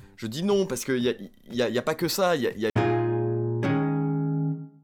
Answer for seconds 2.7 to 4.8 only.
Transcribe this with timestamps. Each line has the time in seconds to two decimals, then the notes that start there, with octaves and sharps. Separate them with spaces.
2.76 A#2 G#3 D#4 F4 G#4
3.63 D#3 G#3 C#4 G#4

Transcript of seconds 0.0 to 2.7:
Je dis non parce qu'il y a, y a- pas que ça, il y a,